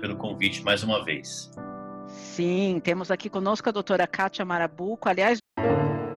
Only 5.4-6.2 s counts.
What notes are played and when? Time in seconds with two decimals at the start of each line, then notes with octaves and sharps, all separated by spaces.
5.57 A2
5.63 A#3
5.69 D3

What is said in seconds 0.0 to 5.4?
pelo convite mais uma vez. Sim, temos aqui conosco a doutora Kátia Marabuco. Aliás,